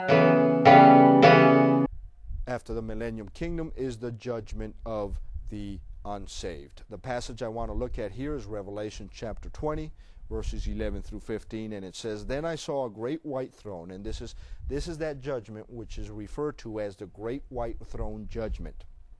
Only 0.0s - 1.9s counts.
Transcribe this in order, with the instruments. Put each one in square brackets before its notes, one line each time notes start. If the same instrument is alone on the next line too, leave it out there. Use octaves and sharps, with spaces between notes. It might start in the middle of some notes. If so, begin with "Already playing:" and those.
Already playing: [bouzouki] F#3
[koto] C#3 E3 B3
[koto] C#3 E3 B3 [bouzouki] G3
[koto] C#3 E3 B3